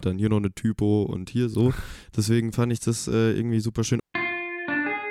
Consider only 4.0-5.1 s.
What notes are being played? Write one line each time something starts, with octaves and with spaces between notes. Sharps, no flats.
F4
D4
G#4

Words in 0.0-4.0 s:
dann hier noch eine Typo und hier so. Deswegen fand ich das äh, irgendwie super schön.